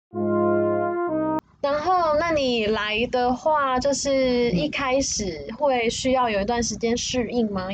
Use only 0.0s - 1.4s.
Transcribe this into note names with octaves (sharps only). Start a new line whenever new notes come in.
G#2 F3 G#3 F4
C2 D#4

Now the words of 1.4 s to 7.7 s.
然后，那你来的话，就是一开始会需要有一段时间适应吗？